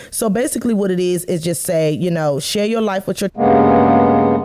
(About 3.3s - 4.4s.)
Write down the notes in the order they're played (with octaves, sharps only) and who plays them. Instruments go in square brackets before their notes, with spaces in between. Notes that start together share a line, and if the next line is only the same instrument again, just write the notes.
[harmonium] G2 C#3 G#3 A#3 B3